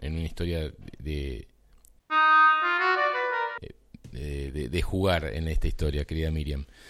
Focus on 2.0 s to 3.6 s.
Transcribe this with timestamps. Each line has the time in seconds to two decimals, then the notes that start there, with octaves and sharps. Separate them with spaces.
2.11 D#4
2.63 F4
2.80 F#4
2.97 D5
3.14 B4
3.32 A#4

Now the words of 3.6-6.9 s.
de, de- jugar en esta historia, querida Miriam.